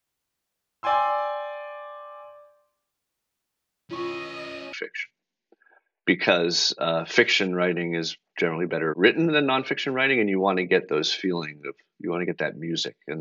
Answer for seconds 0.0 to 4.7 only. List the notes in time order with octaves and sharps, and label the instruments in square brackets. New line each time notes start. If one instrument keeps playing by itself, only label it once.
[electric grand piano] D5 G5 G#5 C6 E6
[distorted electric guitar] C#4 B4 [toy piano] F4 C#6 [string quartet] D#5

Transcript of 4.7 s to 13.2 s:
fiction because uh, fiction writing is generally better written than nonfiction writing, and you want to get those feeling of you want to get that music and